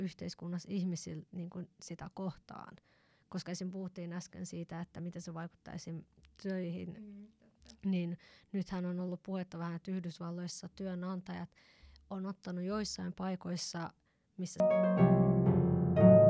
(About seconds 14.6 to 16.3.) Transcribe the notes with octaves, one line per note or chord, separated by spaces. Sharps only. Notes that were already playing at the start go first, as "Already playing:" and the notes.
Already playing: F#3 A#3 D#5
C#5
C5
C2 C3 F3 C4 C#5
F#1 F2 C#3
A1 A2 F#3 D#5